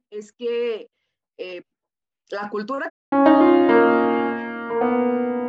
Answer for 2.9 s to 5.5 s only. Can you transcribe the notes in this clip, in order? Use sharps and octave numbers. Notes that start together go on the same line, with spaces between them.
C#4
D#4
F4
A#3
A#3
B3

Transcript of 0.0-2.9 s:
es que eh, la cultura